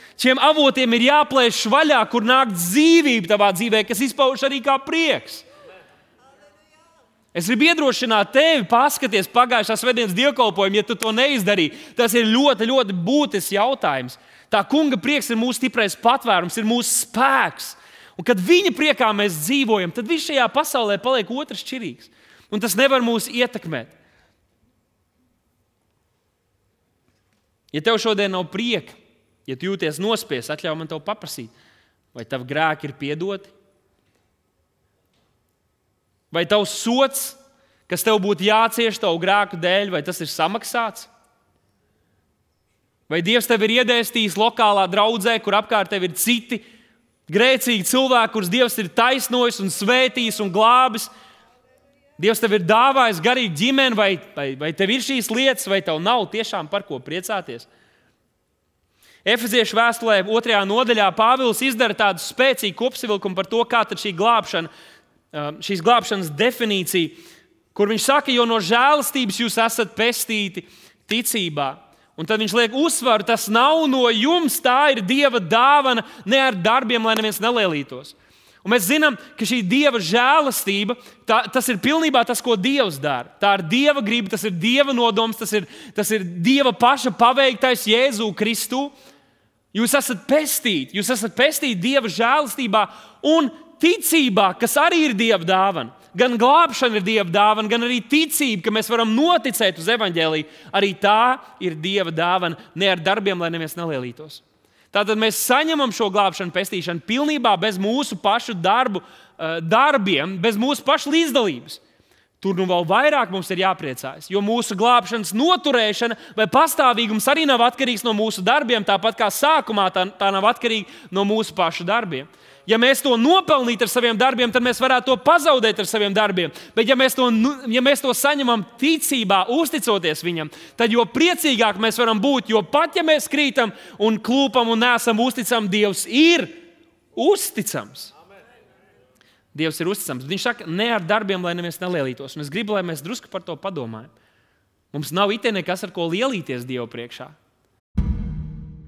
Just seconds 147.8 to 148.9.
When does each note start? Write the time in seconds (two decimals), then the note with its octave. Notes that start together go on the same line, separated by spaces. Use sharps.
147.97 D#3 D#4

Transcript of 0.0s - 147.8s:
Šiem avotiem ir jāplēš vaļā, kur nāk dzīvība tavā dzīvē, kas izpaužas arī kā prieks. Es gribu iedrošināt tevi, paskaties pagājušā svētdienas dievkalpojumu, ja tu to neizdarīji. Tas ir ļoti, ļoti būtisks jautājums. Tā kunga prieks ir mūsu stiprais patvērums, ir mūsu spēks. Un kad viņa priekā mēs dzīvojam, tad viss šajā pasaulē paliek otrs šķirīgs. Un tas nevar mūs ietekmēt. Ja tev šodien nav prieka, ja tu jūties nospiests, atļauj man te paprasīt, vai tavi grēki ir piedoti? Vai tavs sots, kas tev būtu jācieš tavu grēku dēļ, vai tas ir samaksāts? Vai Dievs tev ir iedēstījis lokālā draudzē, kur apkārt tev ir citi grēcīgi cilvēki, kurus Dievs ir taisnojis un svētījis un glābis? Dievs tev ir dāvājis garīgu ģimeni, vai, vai, vai tev ir šīs lietas, vai tev nav tiešām par ko priecāties. Efeziešu vēstulē, otrajā nodaļā, Pāvils izdara tādu spēcīgu kopsavilkumu par to, kāda ir šī glābšana, šīs glābšanas definīcija, kur viņš saka, jo no žēlastības jūs esat pestīti ticībā. Un tad viņš liek uzsvaru, tas nav no jums, tā ir Dieva dāvana, ne ar darbiem, lai neviens nelielītos. Un mēs zinām, ka šī dieva žēlastība, tā, tas ir pilnībā tas, ko Dievs dara. Tā ir dieva griba, tas ir dieva nodoms, tas ir, tas ir dieva paša paveiktais Jēzu Kristu. Jūs esat pestīti, jūs esat pestīti dieva žēlastībā un ticībā, kas arī ir dieva dāvana. Gan glābšana ir dieva dāvana, gan arī ticība, ka mēs varam noticēt uz evaņģēlīju. Arī tā ir dieva dāvana, ne ar darbiem, lai neviens nelielītos. Tātad mēs saņemam šo glābšanu, pestīšanu pilnībā bez mūsu pašu darbu, eh, darbiem, bez mūsu pašu līdzdalības. Tur nu vēl vairāk mums ir jāpriecājas, jo mūsu glābšanas noturēšana vai pastāvīgums arī nav atkarīgs no mūsu darbiem, tāpat kā sākumā tā, tā nav atkarīga no mūsu pašu darbiem. Ja mēs to nopelnītu ar saviem darbiem, tad mēs varētu to pazaudēt ar saviem darbiem. Bet, ja mēs to, nu, ja mēs to saņemam ticībā, uzticoties viņam, tad jo priecīgāk mēs varam būt. Jo pat ja mēs krītam un klūpam un nesam uzticami, Dievs ir uzticams. Dievs ir uzticams. Viņš saka, ne ar darbiem, lai neviens nelielītos. Un es gribu, lai mēs drusku par to padomājam. Mums nav itē nekas, ar ko lielīties Dievu priekšā.